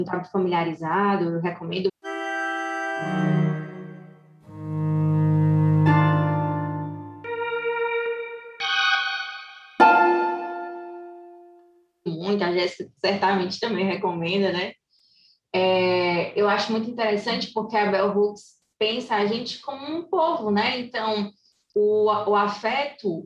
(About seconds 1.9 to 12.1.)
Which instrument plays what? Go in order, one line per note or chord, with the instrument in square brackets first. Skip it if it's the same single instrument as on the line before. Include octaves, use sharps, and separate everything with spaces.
[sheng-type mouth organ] E4 G4 G6
[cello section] D#3 F#3
[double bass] G#2 D#3
[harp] D4 F4 A5
[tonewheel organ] A#4
G5 C#6 D#6 F#6
[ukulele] F4 A5